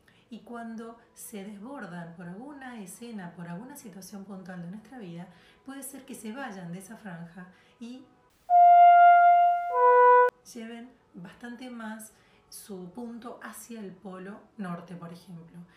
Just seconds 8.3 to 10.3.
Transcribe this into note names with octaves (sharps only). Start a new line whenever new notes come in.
F5
B4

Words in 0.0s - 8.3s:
y cuando se desbordan por alguna escena, por alguna situación puntual de nuestra vida, puede ser que se vayan de esa franja y